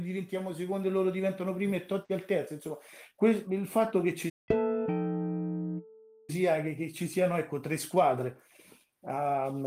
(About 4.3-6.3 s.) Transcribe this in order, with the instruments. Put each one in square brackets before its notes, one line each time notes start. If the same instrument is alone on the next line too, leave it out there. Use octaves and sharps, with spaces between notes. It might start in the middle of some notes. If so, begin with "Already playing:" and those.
[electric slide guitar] A#3 B4 E5 [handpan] A4
[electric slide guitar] F3 D#4 G5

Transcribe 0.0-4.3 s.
diventiamo secondi e loro diventano primi e Totti al terzo. Insomma, quel, il fatto che ci,